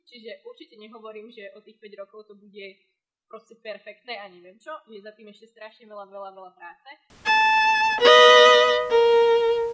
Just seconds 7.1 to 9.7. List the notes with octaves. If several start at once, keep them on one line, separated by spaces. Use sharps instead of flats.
A5
B4 D#5
A#4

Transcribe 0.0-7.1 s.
Čiže určite nehovorím, že o tých 5 rokov to bude proste perfektné a neviem čo, je za tým ešte strašne veľa, veľa, veľa práce